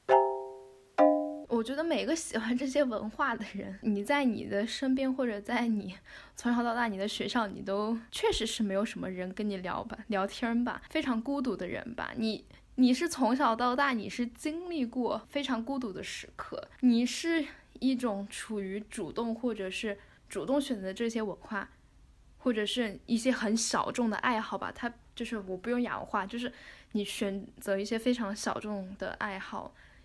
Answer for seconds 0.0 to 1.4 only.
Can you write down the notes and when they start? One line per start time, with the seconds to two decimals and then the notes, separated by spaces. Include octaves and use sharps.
0.09 G4 C5 E5 G5 G#5 A#5
0.98 D4 C5 D#5 F5 G5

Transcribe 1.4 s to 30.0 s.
我觉得每个喜欢这些文化的人，你在你的身边或者在你从小到大你的学校，你都确实是没有什么人跟你聊吧，聊天吧，非常孤独的人吧。你你是从小到大你是经历过非常孤独的时刻，你是一种处于主动或者是主动选择这些文化。或者是一些很小众的爱好吧，它就是我不用亚文化，就是你选择一些非常小众的爱好，